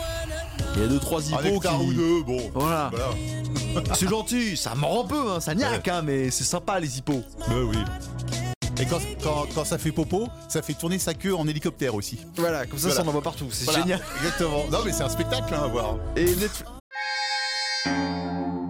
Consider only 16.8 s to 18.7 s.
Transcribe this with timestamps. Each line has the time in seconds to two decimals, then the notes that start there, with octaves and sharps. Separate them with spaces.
16.94 C5 G#5 A#6 C#7
17.86 F2 C#4